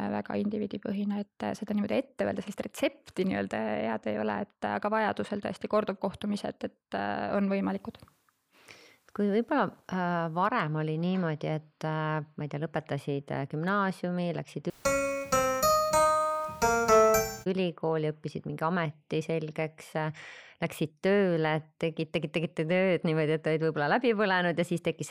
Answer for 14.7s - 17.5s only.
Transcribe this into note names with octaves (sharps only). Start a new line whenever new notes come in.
C#4
C4
D#5
D#4
A#3
A3
G5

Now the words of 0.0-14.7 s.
väga indiviidipõhine, et seda niimoodi ette öelda, sellist retsepti nii-öelda head ei ole, et aga vajadusel tõesti korduvkohtumised, et on võimalikud kui võib-olla äh, varem oli niimoodi, et äh, ma ei tea, lõpetasid äh, gümnaasiumi, läksid